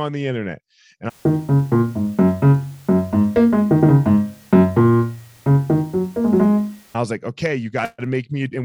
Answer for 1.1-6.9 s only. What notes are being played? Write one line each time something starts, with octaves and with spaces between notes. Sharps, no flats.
D#3
C#3
A#2
G#2
F#2
C#3
F#2
G#2
A#3
G#3
D#3
D#3
C#3
G#2
F#2
A#2
C#3
D#3
F#3
A#3
G#3
F#3
G#3